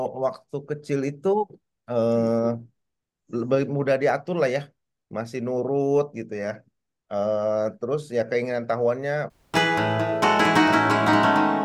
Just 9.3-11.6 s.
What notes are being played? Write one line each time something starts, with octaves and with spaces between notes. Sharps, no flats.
E3 G#4 B4
A2
A2
G#3 F#4 A4
E4 G#4
E3
D#4 F#4
A2
C#4 E4
G#3 C#4 E4
B3 D#4
G#3
A3 C#4
D#3